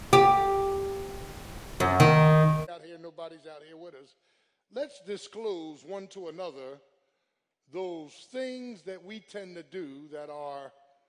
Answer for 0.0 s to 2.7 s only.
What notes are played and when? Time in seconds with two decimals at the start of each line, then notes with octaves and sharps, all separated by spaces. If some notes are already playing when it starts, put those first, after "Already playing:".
0.13 G4
1.80 F#2
2.00 D#3